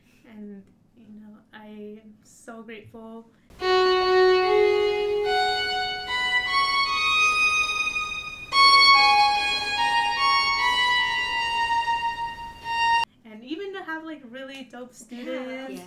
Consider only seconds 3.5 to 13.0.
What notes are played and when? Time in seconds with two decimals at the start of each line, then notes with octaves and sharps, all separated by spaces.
3.61 F#4
4.02 F#4
4.44 G#4
5.25 F#5
6.08 B5
6.49 C#6
6.90 D#6
8.54 C#6
8.95 G#5
9.37 G#5
9.77 A#5
10.19 C#6
10.59 B5
11.00 A#5
12.65 A#5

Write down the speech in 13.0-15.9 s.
And even to have like really dope students Yes.